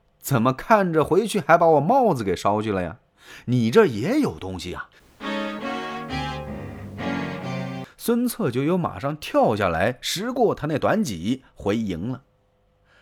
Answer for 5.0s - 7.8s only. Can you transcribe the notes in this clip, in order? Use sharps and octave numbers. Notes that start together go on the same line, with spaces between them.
G#3 C#4 D#4 A4 C#5
D#3 A#3 C#4 F#4
D2 C4 G4 G#5
G1 C#2 G#2
D3 E3 F#3 A#3 C#4
C3 F#3 G4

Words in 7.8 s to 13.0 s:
孙策就又马上跳下来，拾过他那短戟，回营了。